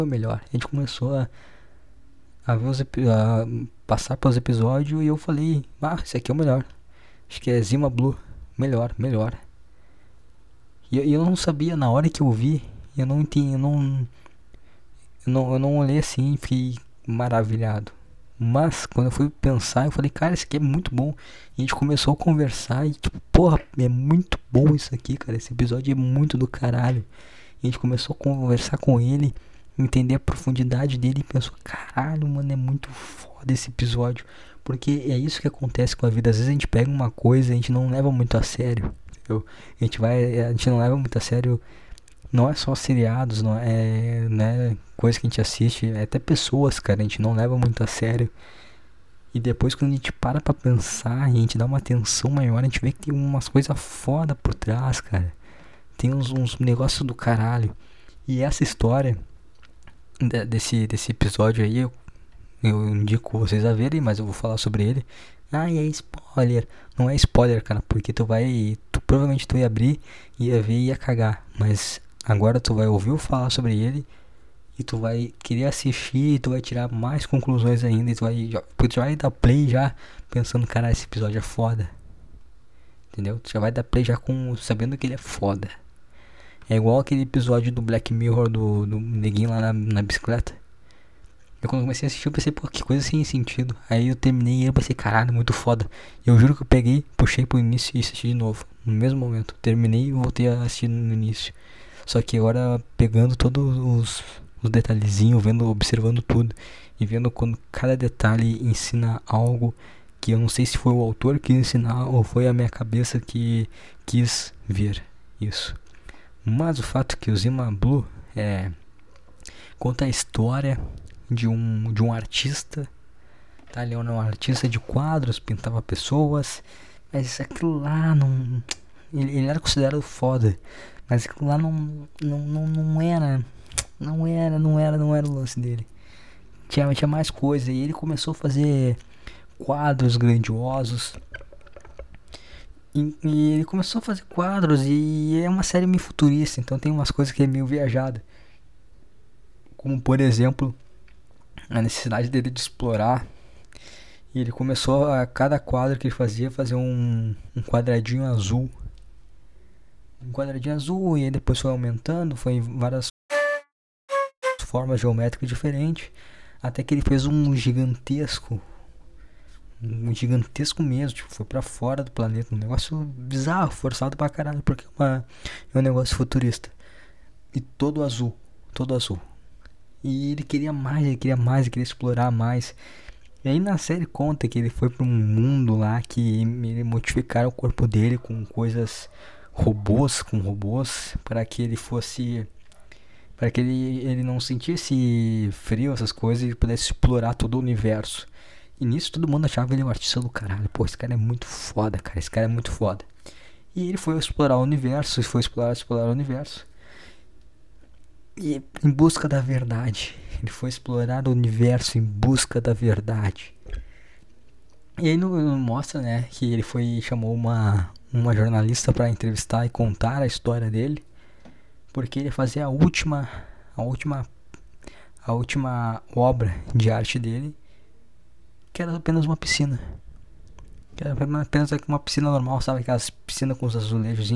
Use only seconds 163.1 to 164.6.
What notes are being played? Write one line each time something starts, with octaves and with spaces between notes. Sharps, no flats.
D5
C#5
C5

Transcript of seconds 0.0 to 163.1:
o melhor? A gente começou a, a ver os a passar pelos episódios e eu falei, ah, esse aqui é o melhor. Acho que é Zima Blue. Melhor, melhor. E eu, eu não sabia na hora que eu vi, eu não entendi, eu não. Eu não, eu não olhei assim e fiquei maravilhado. Mas quando eu fui pensar, eu falei, cara, isso aqui é muito bom. E a gente começou a conversar e tipo, porra, é muito bom isso aqui, cara. Esse episódio é muito do caralho. E a gente começou a conversar com ele, entender a profundidade dele e pensou, caralho, mano, é muito foda esse episódio. Porque é isso que acontece com a vida. Às vezes a gente pega uma coisa e a gente não leva muito a sério. Entendeu? A gente vai. A gente não leva muito a sério. Não é só seriados, não é né, coisa que a gente assiste, é até pessoas, cara, a gente não leva muito a sério. E depois quando a gente para pra pensar e a gente dá uma atenção maior, a gente vê que tem umas coisas foda por trás, cara. Tem uns, uns negócios do caralho. E essa história desse, desse episódio aí, eu, eu indico vocês a verem, mas eu vou falar sobre ele. Ah, e é spoiler. Não é spoiler, cara, porque tu vai. Tu provavelmente tu ia abrir, ia ver e ia cagar. Mas agora tu vai ouvir eu falar sobre ele. E tu vai querer assistir e tu vai tirar mais conclusões ainda. E tu vai, tu vai dar play já pensando, cara, esse episódio é foda. Entendeu? Tu já vai dar play já com sabendo que ele é foda. É igual aquele episódio do Black Mirror do, do neguinho lá na, na bicicleta. Eu quando comecei a assistir eu pensei, pô, que coisa sem sentido. Aí eu terminei e eu pensei, caralho, muito foda. E eu juro que eu peguei, puxei pro início e assisti de novo. No mesmo momento. Terminei e voltei a assistir no início. Só que agora pegando todos os, os detalhezinhos, vendo, observando tudo. E vendo quando cada detalhe ensina algo que eu não sei se foi o autor que ensinar ou foi a minha cabeça que quis ver isso. Mas o fato que o Zima Blue é, conta a história de um, de um artista. Tá? Ele é um artista de quadros, pintava pessoas. Mas aquilo lá não. Ele, ele era considerado foda. Mas aquilo lá não, não, não, não era. Não era, não era, não era o lance dele. Tinha, tinha mais coisa. E ele começou a fazer quadros grandiosos. E, e, ele começou a fazer quadros e é uma série meio futurista, então tem umas coisas que é meio viajada. Como por exemplo, a necessidade dele de explorar. E ele começou a cada quadro que ele fazia fazer um, um quadradinho azul. Um quadradinho azul e depois foi aumentando, foi em várias